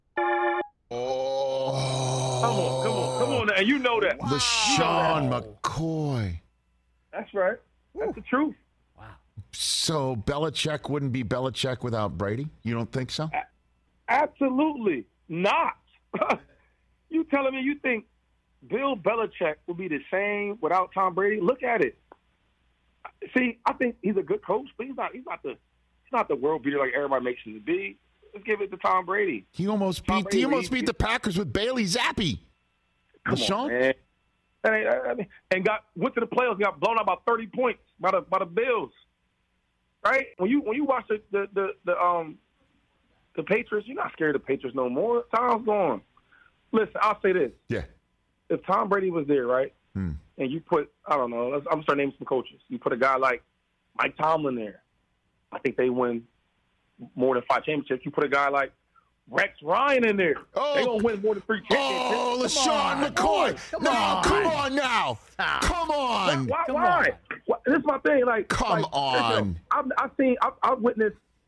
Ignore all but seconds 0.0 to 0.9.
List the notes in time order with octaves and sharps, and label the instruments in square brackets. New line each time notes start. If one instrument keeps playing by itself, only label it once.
[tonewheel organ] F4 D5 [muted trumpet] G#5